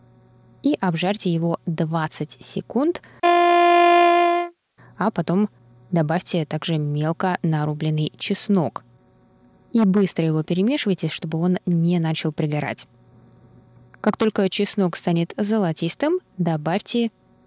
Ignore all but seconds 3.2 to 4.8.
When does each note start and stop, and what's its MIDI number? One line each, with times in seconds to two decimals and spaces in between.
3.24 4.43 65